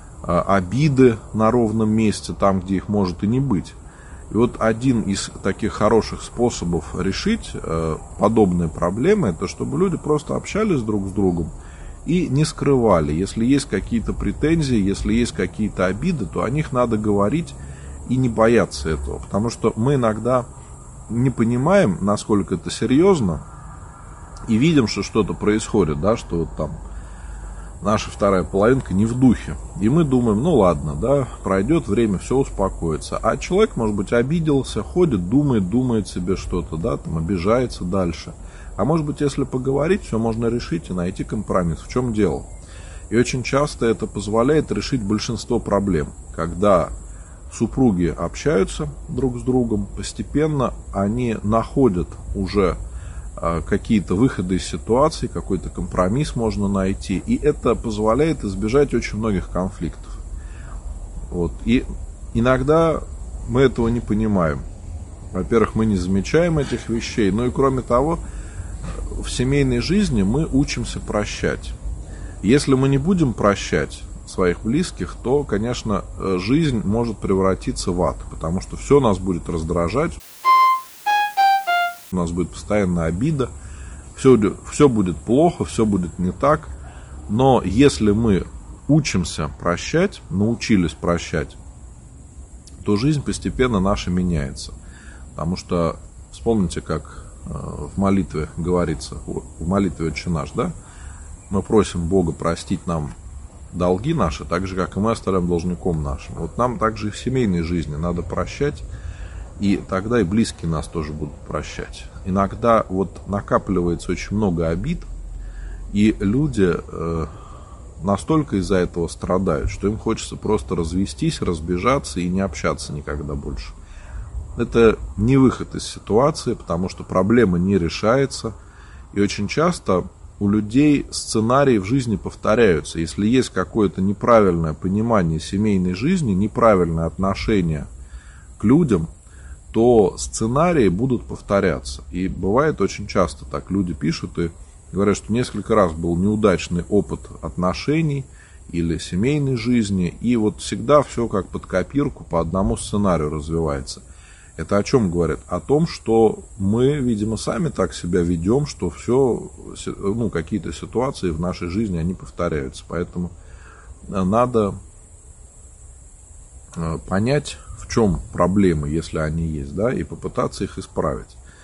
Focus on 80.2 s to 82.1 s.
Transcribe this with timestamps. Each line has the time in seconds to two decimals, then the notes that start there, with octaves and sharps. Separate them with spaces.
80.45 C6
81.07 G#5
81.37 G5
81.67 F5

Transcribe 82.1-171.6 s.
у нас будет постоянная обида– все, все будет плохо, все будет не так. Но если мы учимся прощать, научились прощать, то жизнь постепенно наша меняется. Потому что вспомните, как э, в молитве говорится, в молитве «Отче наш», да? Мы просим Бога простить нам долги наши, так же, как и мы оставляем должником нашим. Вот нам также и в семейной жизни надо прощать, и тогда и близкие нас тоже будут прощать. Иногда вот накапливается очень много обид, и люди э, настолько из-за этого страдают, что им хочется просто развестись, разбежаться и не общаться никогда больше. Это не выход из ситуации, потому что проблема не решается. И очень часто у людей сценарии в жизни повторяются. Если есть какое-то неправильное понимание семейной жизни, неправильное отношение к людям, то сценарии будут повторяться. И бывает очень часто так. Люди пишут и говорят, что несколько раз был неудачный опыт отношений или семейной жизни, и вот всегда все как под копирку по одному сценарию развивается. Это о чем говорит? О том, что мы, видимо, сами так себя ведем, что все, ну, какие-то ситуации в нашей жизни, они повторяются. Поэтому надо э, понять, в чем проблемы, если они есть, да, и попытаться их исправить.